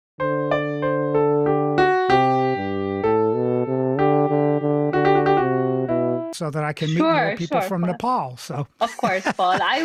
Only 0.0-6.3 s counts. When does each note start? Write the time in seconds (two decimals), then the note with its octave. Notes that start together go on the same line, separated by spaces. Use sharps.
0.20 D3 C5
0.51 D5
0.82 C5
1.15 A4
1.46 G4
1.78 F#4
2.10 C3 G4
2.56 G2
3.04 A2 A4
3.35 B2
3.67 C3
3.98 D3 G4
4.30 D3
4.62 D3
4.93 D3 F#4
5.05 G4
5.15 F#4
5.26 G4
5.37 C3 F#4
5.88 B2 E4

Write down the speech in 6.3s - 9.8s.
so that I can meet more people sure, from Paul. Nepal. So of course, Paul, I